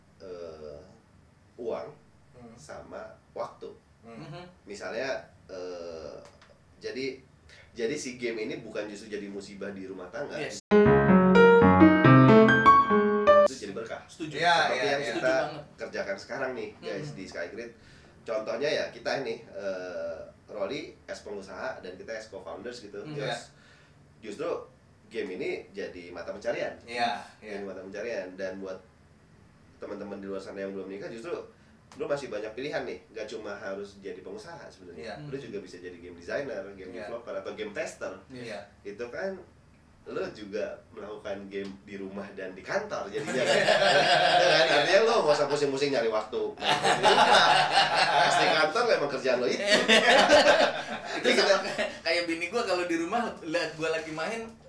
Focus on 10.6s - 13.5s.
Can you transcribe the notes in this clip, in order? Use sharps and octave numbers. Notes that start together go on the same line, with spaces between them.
G#3
C#2
F#3
A#4
F#2
D#4
C3
A3
G6
C#6
G#3
D5